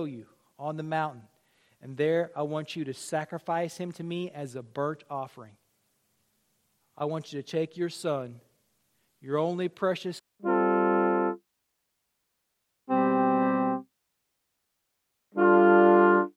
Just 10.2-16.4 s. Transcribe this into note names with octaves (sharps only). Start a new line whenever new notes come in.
G3 C4 F4 A4
B2 G3 C4 G4
G3 D4 F4 A4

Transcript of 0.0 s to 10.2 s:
you on the mountain. And there, I want you to sacrifice him to me as a burnt offering. I want you to take your son, your only precious